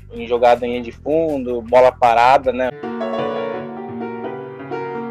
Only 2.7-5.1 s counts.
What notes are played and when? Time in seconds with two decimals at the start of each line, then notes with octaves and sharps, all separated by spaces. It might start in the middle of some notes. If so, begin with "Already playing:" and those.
Already playing: D3
2.83 A#3 F#4
3.01 C#5 E5
3.13 C#5
3.18 D3 B4 D5
3.36 A#4 C#5
3.53 A#3 F#4
3.77 G4
3.88 A#2
4.00 F#4 A#4
4.24 C#3 G4 B4
4.59 C#3
4.71 F#4 A#4
4.94 A#3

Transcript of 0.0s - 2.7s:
Em jogada em de fundo, bola parada, né?